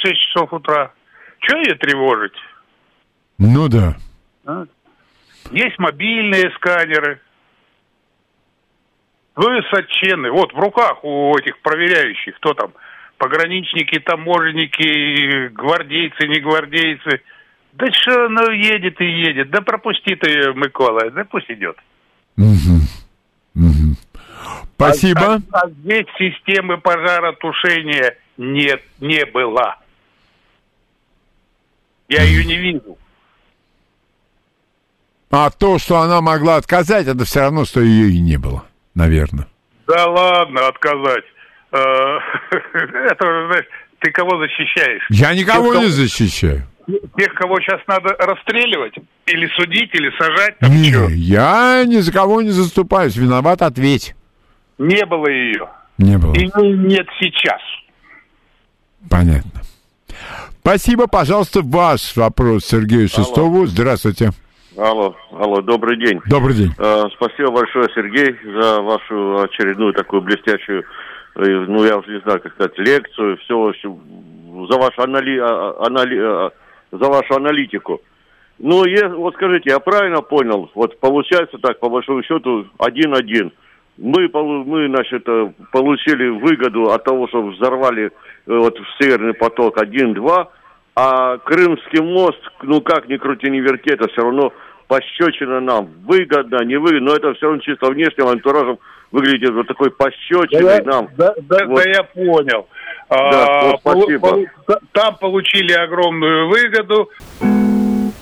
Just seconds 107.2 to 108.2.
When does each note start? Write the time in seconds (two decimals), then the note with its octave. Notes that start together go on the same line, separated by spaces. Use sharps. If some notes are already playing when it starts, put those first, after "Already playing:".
107.41 G#3 B3 F#4 A4